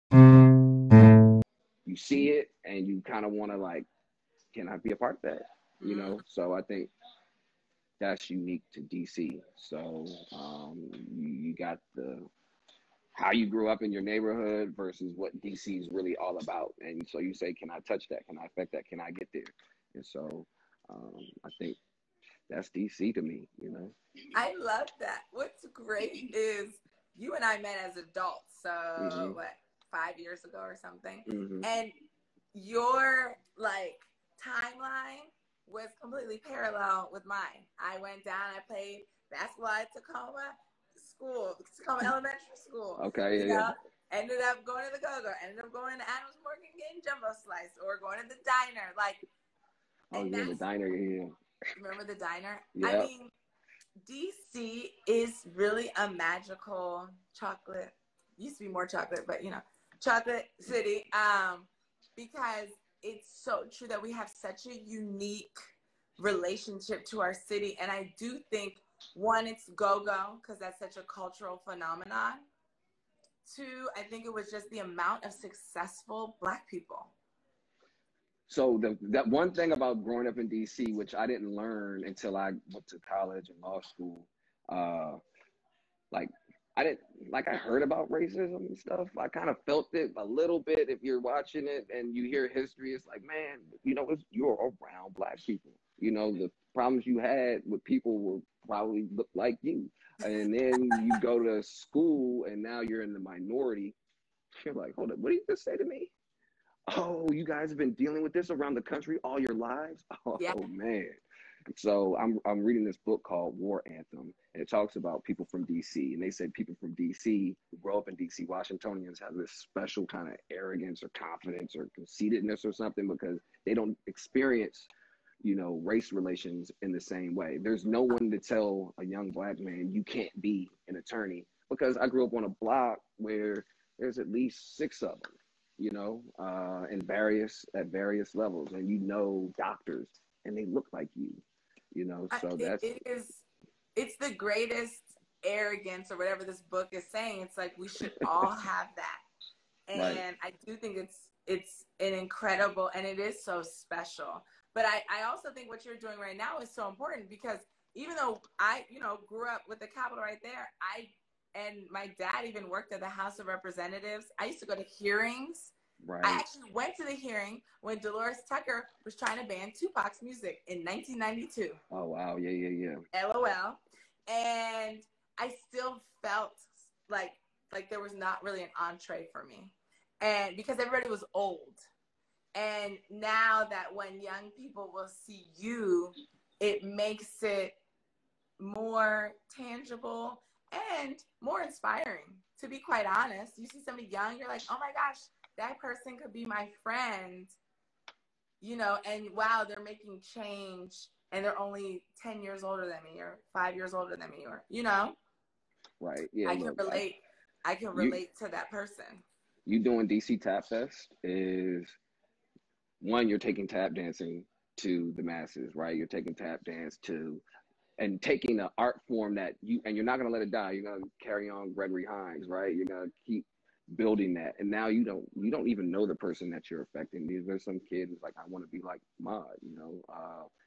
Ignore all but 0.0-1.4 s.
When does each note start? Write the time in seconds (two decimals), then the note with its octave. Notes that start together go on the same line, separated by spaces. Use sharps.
0.13 C3
0.91 A2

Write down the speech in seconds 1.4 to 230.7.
you see it and you kind of want to like, can I be a part of that? You know, mm-hmm. so I think that's unique to DC. So um, you, you got the how you grew up in your neighborhood versus what DC is really all about. And so you say, can I touch that? Can I affect that? Can I get there? And so um, I think that's DC to me, you know. I love that. What's great is you and I met as adults. So mm-hmm. what, five years ago or something? Mm-hmm. And your like timeline was completely parallel with mine. I went down, I played basketball at Tacoma school, Tacoma Elementary School. Okay, yeah, yeah. Ended up going to the go-go. Ended up going to Adams Morgan getting jumbo slice, or going to the diner. Like, oh yeah, the diner. Yeah. Remember the diner? Yeah. I mean, DC is really a magical chocolate. Used to be more chocolate, but you know, chocolate city. Um, because it's so true that we have such a unique relationship to our city, and I do think one, it's go go because that's such a cultural phenomenon. Two, I think it was just the amount of successful Black people. So the that one thing about growing up in DC, which I didn't learn until I went to college and law school, uh, like I didn't like I heard about racism and stuff. I kind of felt it a little bit. If you're watching it and you hear history, it's like, man, you know, you're around black people. You know, the problems you had with people will probably look like you. And then you go to school and now you're in the minority. You're like, hold up, what did you just say to me? Oh, you guys have been dealing with this around the country all your lives? Oh yeah. man. So I'm I'm reading this book called War Anthem, and it talks about people from DC. And they say people from DC who grow up in DC, Washingtonians have this special kind of arrogance or confidence or conceitedness or something because they don't experience you know, race relations in the same way. There's no one to tell a young black man you can't be an attorney because I grew up on a block where there's at least six of them, you know, uh, in various at various levels, and you know doctors, and they look like you, you know. So I, that's it is. It's the greatest arrogance or whatever this book is saying. It's like we should all have that, and right. I do think it's it's an incredible and it is so special. But I, I also think what you're doing right now is so important because even though I, you know, grew up with the capital right there, I and my dad even worked at the House of Representatives. I used to go to hearings. Right. I actually went to the hearing when Delores Tucker was trying to ban Tupac's music in 1992. Oh wow, yeah, yeah, yeah. LOL. And I still felt like like there was not really an entree for me. And because everybody was old. And now that when young people will see you, it makes it more tangible and more inspiring. To be quite honest, you see somebody young, you're like, oh my gosh, that person could be my friend. You know, and wow, they're making change and they're only 10 years older than me or five years older than me or, you know? Right. Yeah. I can relate. I, I can relate you, to that person. You doing DC Tap Fest is one, you're taking tap dancing to the masses, right? You're taking tap dance to and taking an art form that you and you're not gonna let it die. You're gonna carry on Gregory Hines, right? You're gonna keep building that. And now you don't you don't even know the person that you're affecting. There's some kid who's like, I want to be like Maud, you know, uh,